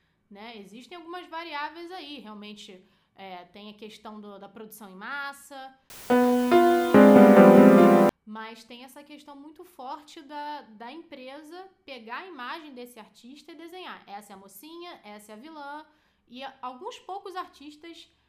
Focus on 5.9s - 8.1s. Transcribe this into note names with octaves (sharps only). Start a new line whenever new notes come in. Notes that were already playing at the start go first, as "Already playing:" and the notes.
B3
F4
G#3 C4 D4
G3 B3
F3 G3 B3
G#3 C4
F4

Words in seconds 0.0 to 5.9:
Né? Existem algumas variáveis aí, realmente é, tem a questão do, da produção em massa,